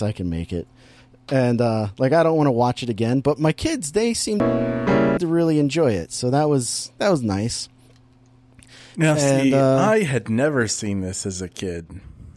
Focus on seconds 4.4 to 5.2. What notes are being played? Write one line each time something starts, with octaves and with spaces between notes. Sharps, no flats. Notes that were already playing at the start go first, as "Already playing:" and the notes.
Already playing: B2 A#3 C#4 E4
C#3 G3 A#3 C#4 E4